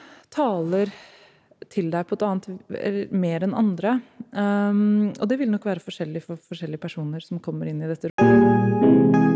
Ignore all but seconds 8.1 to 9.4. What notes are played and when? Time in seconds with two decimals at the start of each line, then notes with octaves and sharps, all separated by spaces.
8.18 A#2 G3 G#4 G#5
8.81 C3 E3 G#3
9.14 G#4 G#5